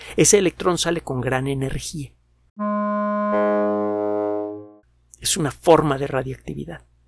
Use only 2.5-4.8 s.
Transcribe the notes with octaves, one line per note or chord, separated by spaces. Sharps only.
G#3
G#2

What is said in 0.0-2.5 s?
Ese electrón sale con gran energía.